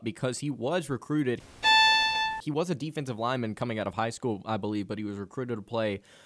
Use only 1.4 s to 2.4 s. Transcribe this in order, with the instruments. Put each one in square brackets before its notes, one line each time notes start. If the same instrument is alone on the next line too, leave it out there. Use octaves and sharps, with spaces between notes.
[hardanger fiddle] A5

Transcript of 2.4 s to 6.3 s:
He was a defensive lineman coming out of high school, I believe, but he was recruited to play